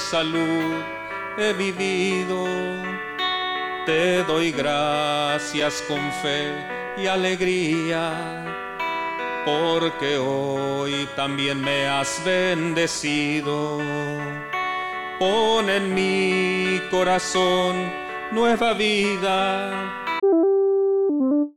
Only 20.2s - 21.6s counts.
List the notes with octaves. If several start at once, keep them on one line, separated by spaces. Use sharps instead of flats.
G4
E4
G4
D4
C4
D4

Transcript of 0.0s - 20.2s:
salud he vivido. Te doy gracias con fe y alegría, porque hoy también me has bendecido. Pon en mi corazón nueva vida